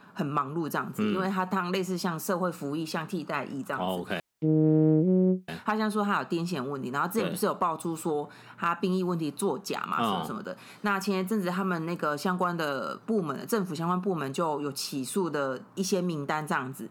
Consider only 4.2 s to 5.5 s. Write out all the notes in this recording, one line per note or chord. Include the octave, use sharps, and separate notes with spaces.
D#3
F#3